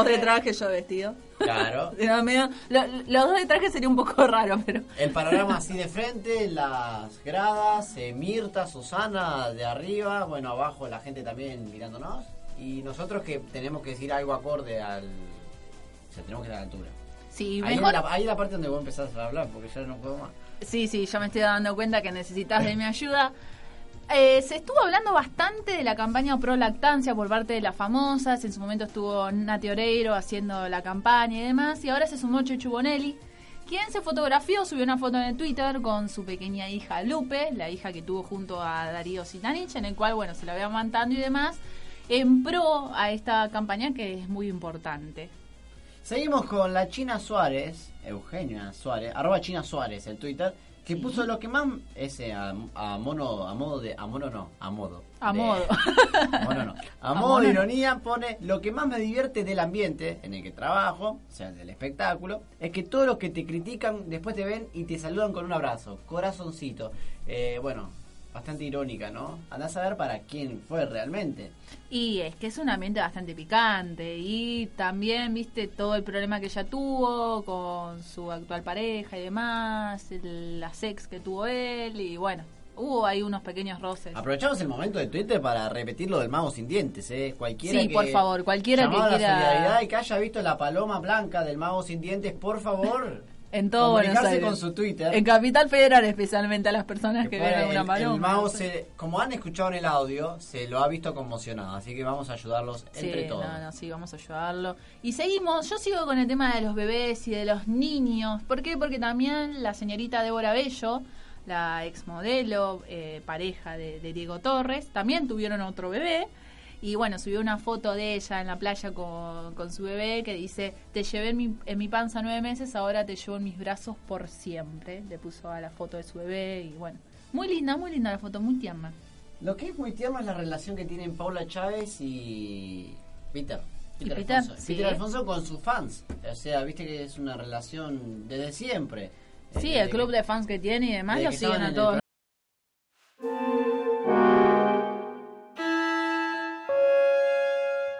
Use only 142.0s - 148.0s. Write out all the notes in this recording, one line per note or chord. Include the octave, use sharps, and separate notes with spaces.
B3 C4 A#4 A5
D3 G#3 A#3 B3 F#4 G4 G5
E4 A5
C#5 F5 G#5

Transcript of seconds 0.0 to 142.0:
vos de traje, yo vestido. Claro. Medio- lo- los dos de traje sería un poco raro, pero. El panorama así de frente, las gradas, eh, Mirta, Susana de arriba, bueno, abajo la gente también mirándonos. Y nosotros que tenemos que decir algo acorde al... O sea, tenemos que estar a la altura. Sí, Ahí, mejor. la, ahí es la parte donde vos empezás a hablar, porque ya no puedo más. Sí, sí, yo me estoy dando cuenta que necesitas de mi ayuda. Eh, se estuvo hablando bastante de la campaña pro lactancia por parte de las famosas. En su momento estuvo Nati Oreiro haciendo la campaña y demás. Y ahora se sumó Chechu Bonelli, quien se fotografió, subió una foto en Twitter con su pequeña hija Lupe, la hija que tuvo junto a Darío Sitanich, en el cual, bueno, se la ve amamantando y demás, en pro a esta campaña que es muy importante. Seguimos con la China Suárez, Eugenia Suárez, arroba China Suárez en Twitter, que puso lo que más ese a, a mono, a modo de, a mono no, a modo. A de- modo. a modo no. A A modo modo de ironía pone lo que más me divierte del ambiente en el que trabajo, o sea, del espectáculo, es que todos los que te critican después te ven y te saludan con un abrazo, corazoncito. Eh, bueno, bastante irónica, ¿no? Andás a ver para quién fue realmente. Y es que es un ambiente bastante picante y también, viste, todo el problema que ella tuvo con su actual pareja y demás, el- la sex que tuvo él y bueno, hubo ahí unos pequeños roces. Aprovechamos el momento de Twitter para repetir lo del mago sin dientes, ¿eh? Cualquiera Sí, que por favor, cualquiera que llamado a la quiera- solidaridad y que haya visto la paloma blanca del mago sin dientes, por favor, En todo Buenos Aires. con su Twitter. En Capital Federal especialmente a las personas que, Fue ven el, una el paloma. mago, se, como han escuchado en el audio, se lo ha visto conmocionado, así que vamos a ayudarlos entre Sí, todos. no, no, sí, vamos a ayudarlo. Y seguimos, yo sigo con el tema de los bebés y de los niños. ¿Por qué? Porque también la señorita Débora Bello, la exmodelo, eh, pareja de, de Diego Torres, también tuvieron otro bebé. Y bueno, subió una foto de ella en la playa con, con su bebé que dice, te llevé en mi, en mi panza nueve meses, ahora te llevo en mis brazos por siempre. Le puso a la foto de su bebé y bueno, muy linda, muy linda la foto, muy tierna. Lo que es muy tierno es la relación que tienen Paula Chávez y Peter. Y Peter, Peter, Alfonso. sí. Peter Alfonso con sus fans. O sea, viste que es una relación desde siempre. Sí, Eh, el club de fans que tiene y demás lo siguen a todos el